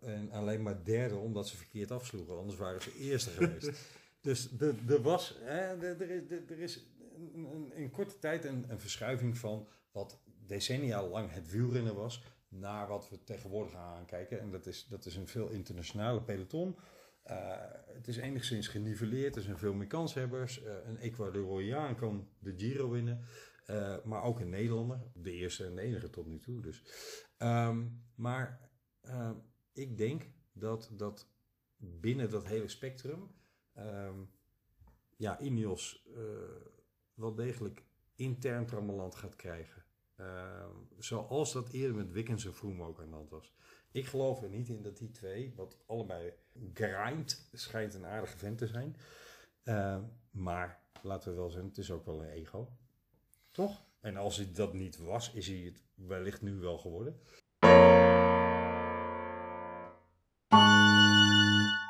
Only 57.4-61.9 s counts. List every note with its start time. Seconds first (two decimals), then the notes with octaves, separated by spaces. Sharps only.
57.63 F2 A#3 C#5 A#5
60.52 G#2 A5 C#6 F#6 A6